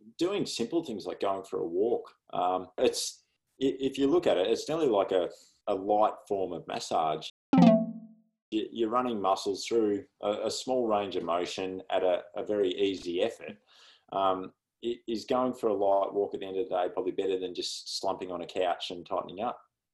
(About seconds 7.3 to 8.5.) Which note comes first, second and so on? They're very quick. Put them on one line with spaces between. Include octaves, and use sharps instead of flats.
C4 F3 A#3 A3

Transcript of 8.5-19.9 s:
You, are running muscles through a, a, small range of motion at a, a very easy effort. Um, is going for a light walk at the end of the day probably better than just slumping on a couch and tightening up?